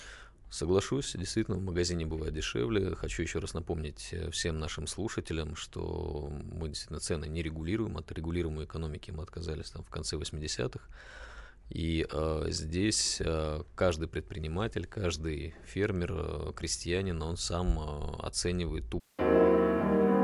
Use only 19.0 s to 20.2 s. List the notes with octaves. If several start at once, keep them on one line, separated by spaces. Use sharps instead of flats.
D#2 D#3 F#3 C4
E4
D#2 D#3 G3
B3
C4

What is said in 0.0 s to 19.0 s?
Соглашусь, действительно, в магазине бывает дешевле. Хочу еще раз напомнить э, всем нашим слушателям, что мы действительно цены не регулируем. От регулируемой экономики мы отказались там в конце 80-х. И э, здесь э, каждый предприниматель, каждый фермер, э, крестьянин, он сам э, оценивает ту